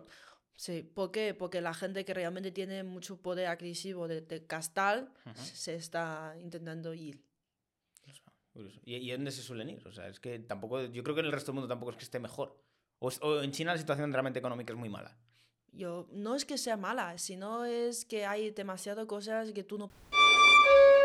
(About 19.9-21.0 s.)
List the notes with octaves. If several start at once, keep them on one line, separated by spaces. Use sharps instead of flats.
D6
C#5